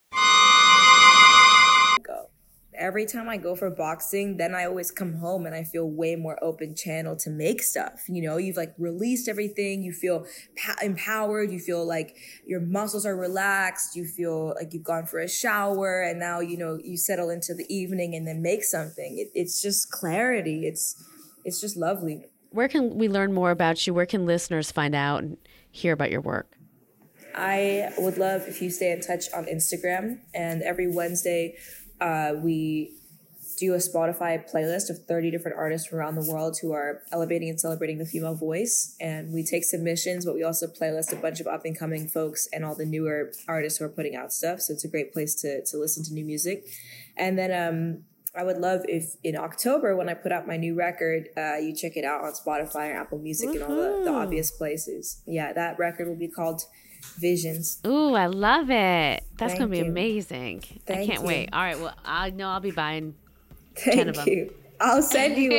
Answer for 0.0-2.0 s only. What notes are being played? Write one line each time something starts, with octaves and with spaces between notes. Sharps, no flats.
C6 D6 D#6 F#6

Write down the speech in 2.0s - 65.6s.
go. Every time I go for boxing, then I always come home and I feel way more open channel to make stuff. You know, you've like released everything. You feel pa- empowered. You feel like your muscles are relaxed. You feel like you've gone for a shower and now, you know, you settle into the evening and then make something. It, it's just clarity. It's, it's just lovely. Where can we learn more about you? Where can listeners find out and hear about your work? I would love if you stay in touch on Instagram. And every Wednesday, uh, we do a Spotify playlist of 30 different artists from around the world who are elevating and celebrating the female voice. And we take submissions, but we also playlist a bunch of up and coming folks and all the newer artists who are putting out stuff. So it's a great place to, to listen to new music. And then, um, I would love if in October when I put out my new record, uh, you check it out on Spotify or Apple Music and all the, the obvious places. Yeah, that record will be called Visions. Ooh, I love it. That's Thank going to be you. amazing. I can't you. wait. All right. Well, I know I'll be buying. Thank of 'em. you. I'll send you